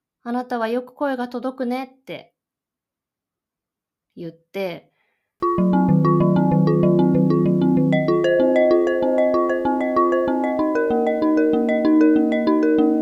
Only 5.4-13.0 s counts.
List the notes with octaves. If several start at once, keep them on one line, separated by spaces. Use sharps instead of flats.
F4
F#3
C4
D#3
F4
F#3
C4
D#3
F4
F#3
C4
D#3
F4
F#3
C4
D#3
D#5
F4
C5
C4
D#5
F4
C5
C4
D#5
F4
C5
C4
D#5
F4
C5
C4
D#5
D#4
A#4
A#3
D#5
D#4
A#4
A#3
D#5
D#4
A#4
A#3
D#5
D#4
A#4
A#3